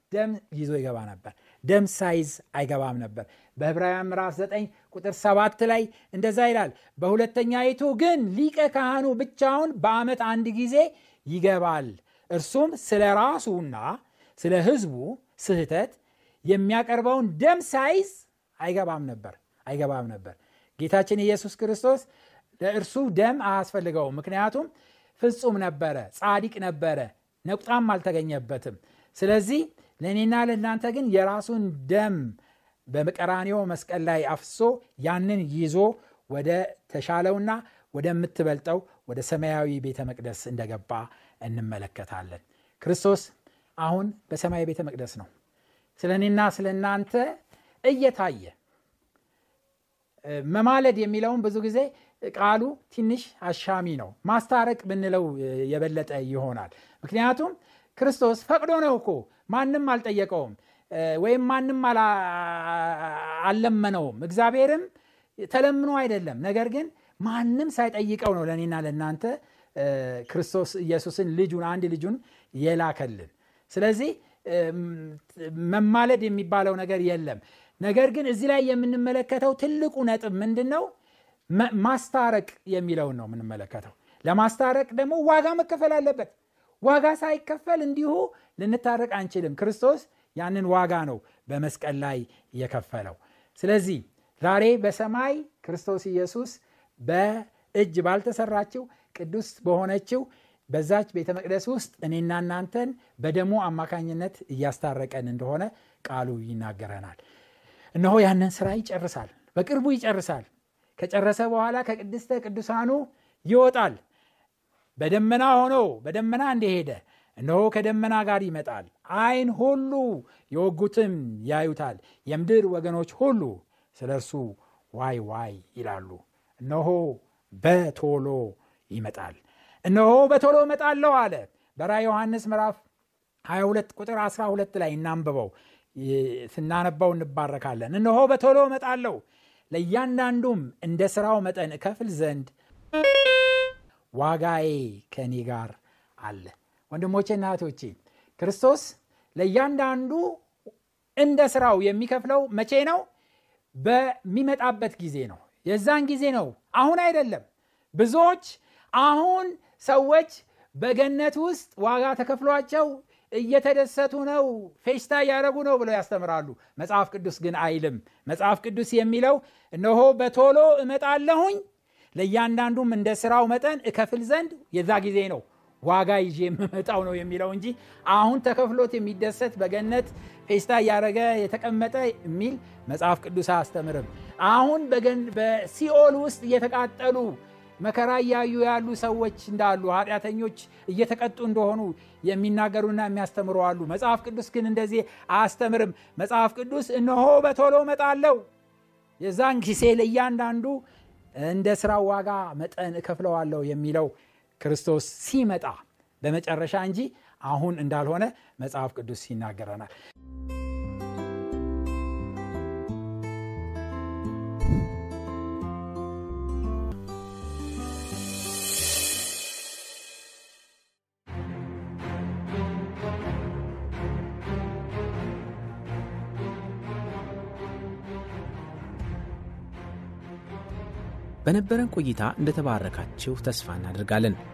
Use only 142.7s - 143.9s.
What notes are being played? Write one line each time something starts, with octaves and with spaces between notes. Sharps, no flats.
D#4
C#5
C#5
C5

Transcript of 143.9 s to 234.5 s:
ዋጋዬ ከእኔ ጋር አለ። ወንድሞቼና እህቶቼ ክርስቶስ ለእያንዳንዱ እንደ ሥራው የሚከፍለው መቼ ነው? በሚመጣበት ጊዜ ነው። የዛን ጊዜ ነው፣ አሁን አይደለም። ብዙዎች አሁን ሰዎች በገነት ውስጥ ዋጋ ተከፍሏቸው እየተደሰቱ ነው፣ ፌሽታ እያደረጉ ነው ብለው ያስተምራሉ። መጽሐፍ ቅዱስ ግን አይልም። መጽሐፍ ቅዱስ የሚለው እነሆ በቶሎ እመጣለሁኝ ለእያንዳንዱም እንደ ስራው መጠን እከፍል ዘንድ የዛ ጊዜ ነው ዋጋ ይዤ የምመጣው ነው የሚለው እንጂ አሁን ተከፍሎት የሚደሰት በገነት ፌስታ እያደረገ የተቀመጠ የሚል መጽሐፍ ቅዱስ አያስተምርም። አሁን በሲኦል ውስጥ እየተቃጠሉ መከራ እያዩ ያሉ ሰዎች እንዳሉ ኃጢአተኞች እየተቀጡ እንደሆኑ የሚናገሩና የሚያስተምሩ አሉ። መጽሐፍ ቅዱስ ግን እንደዚህ አያስተምርም። መጽሐፍ ቅዱስ እነሆ በቶሎ እመጣለሁ፣ የዛን ጊዜ ለእያንዳንዱ እንደ ስራው ዋጋ መጠን እከፍለዋለሁ የሚለው ክርስቶስ ሲመጣ በመጨረሻ እንጂ አሁን እንዳልሆነ መጽሐፍ ቅዱስ ይናገረናል። በነበረን ቆይታ እንደተባረካችሁ ተስፋ እናደርጋለን።